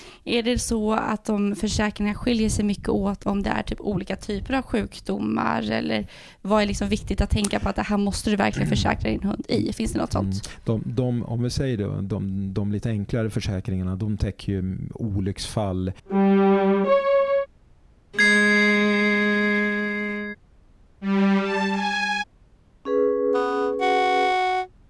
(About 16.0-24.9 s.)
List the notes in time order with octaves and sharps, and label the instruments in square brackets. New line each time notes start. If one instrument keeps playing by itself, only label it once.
[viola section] G3
C#5
[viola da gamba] G#3 [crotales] G#6 C7
[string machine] G3
A5
G#5
[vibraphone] C#4 G#4 B4
[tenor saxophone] B3
F#4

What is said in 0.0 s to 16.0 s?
Är det så att de försäkringarna skiljer sig mycket åt om det är typ olika typer av sjukdomar eller vad är liksom viktigt att tänka på att det här måste du verkligen mm. försäkra din hund i? Finns det något sånt? Mm. De, de, om vi säger det, de, de lite enklare försäkringarna de täcker ju olycksfall